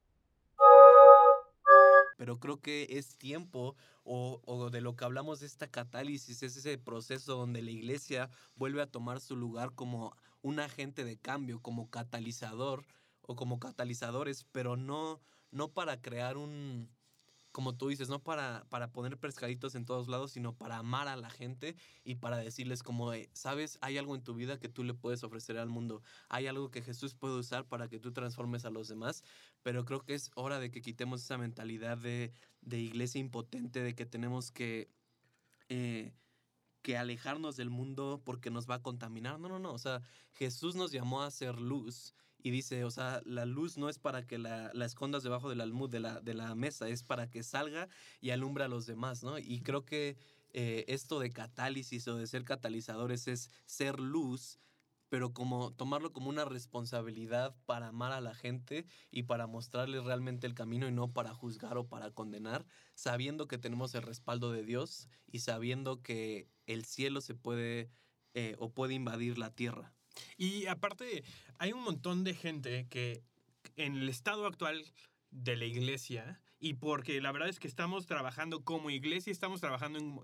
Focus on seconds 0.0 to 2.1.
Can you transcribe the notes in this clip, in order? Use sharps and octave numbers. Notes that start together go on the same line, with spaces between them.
B4 C#5 G#5 D#6
G4 C#5 D6 G#6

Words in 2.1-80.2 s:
Pero creo que es tiempo o, o de lo que hablamos de esta catálisis, es ese proceso donde la iglesia vuelve a tomar su lugar como un agente de cambio, como catalizador o como catalizadores, pero no, no para crear un, como tú dices, no para, para poner pescaditos en todos lados, sino para amar a la gente y para decirles como, sabes, hay algo en tu vida que tú le puedes ofrecer al mundo, hay algo que Jesús puede usar para que tú transformes a los demás, pero creo que es hora de que quitemos esa mentalidad de, de iglesia impotente, de que tenemos que... Eh, que alejarnos del mundo porque nos va a contaminar. No, no, no. O sea, Jesús nos llamó a ser luz y dice, o sea, la luz no es para que la, la escondas debajo del almud de la, de la mesa, es para que salga y alumbre a los demás, ¿no? Y creo que eh, esto de catálisis o de ser catalizadores es ser luz pero como tomarlo como una responsabilidad para amar a la gente y para mostrarles realmente el camino y no para juzgar o para condenar, sabiendo que tenemos el respaldo de Dios y sabiendo que el cielo se puede eh, o puede invadir la tierra. Y aparte, hay un montón de gente que en el estado actual de la iglesia y porque la verdad es que estamos trabajando como iglesia, estamos trabajando